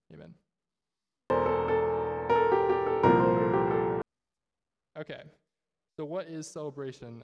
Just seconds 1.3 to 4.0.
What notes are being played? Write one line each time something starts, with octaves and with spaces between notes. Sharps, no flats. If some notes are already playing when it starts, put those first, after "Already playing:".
Already playing: E1 E2 E3 A4 A#4 C5 D5
A4
A4
A#4
A4
G4
G4
A4
C2 A#2 F3 A#4
C5
A4
G4
A4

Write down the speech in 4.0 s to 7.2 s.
Okay. So, what is celebration?